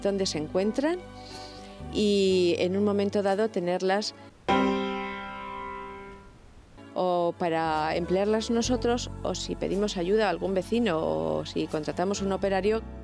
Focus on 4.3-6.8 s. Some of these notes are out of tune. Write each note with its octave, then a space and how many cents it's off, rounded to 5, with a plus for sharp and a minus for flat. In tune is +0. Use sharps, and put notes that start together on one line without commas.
G3 +10 C4 +0 G5 +0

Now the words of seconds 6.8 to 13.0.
o para emplearlas nosotros o si pedimos ayuda a algún vecino o si contratamos un operario